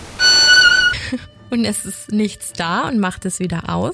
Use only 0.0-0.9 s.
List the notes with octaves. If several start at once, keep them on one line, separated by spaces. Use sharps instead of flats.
F#6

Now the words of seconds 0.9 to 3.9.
und es ist nichts da und macht es wieder aus.